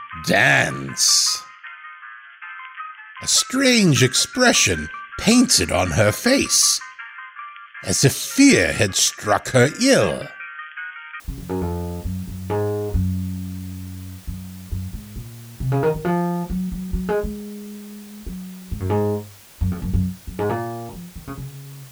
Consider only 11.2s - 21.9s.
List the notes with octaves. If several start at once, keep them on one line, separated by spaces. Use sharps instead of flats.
C#3
F2
F#2
F2
F#2
F#2
G#2
F#2
F#2
F#2
G#2
A#2
C3
C#3
D#3
D#3
F3
F#3
F#3
F#3
G#3
G#3
F#3
G#2
F#2
G#2
F#2
F2
F#2
F#2
F#2
G#2
A#2
F3
D#3
C#3
C#3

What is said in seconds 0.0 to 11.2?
dance. A strange expression painted on her face, as if fear had struck her ill.